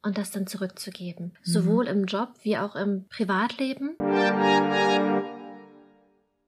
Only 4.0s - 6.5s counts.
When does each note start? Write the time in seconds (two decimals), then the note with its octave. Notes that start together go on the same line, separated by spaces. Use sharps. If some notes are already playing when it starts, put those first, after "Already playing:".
Already playing: D3 G3 A#3
4.08 G5 A5
4.38 G#5 A#5
4.66 G#5 A#5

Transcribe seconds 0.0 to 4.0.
und das dann zurückzugeben. Mhm. Sowohl im Job wie auch im Privatleben.